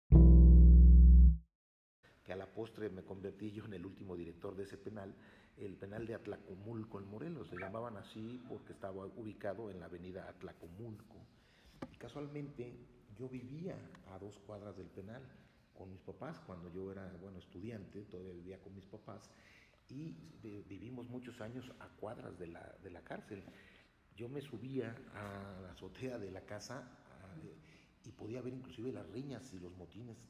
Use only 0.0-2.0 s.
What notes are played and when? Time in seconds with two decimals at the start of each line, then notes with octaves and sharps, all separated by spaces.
0.12 B1 E3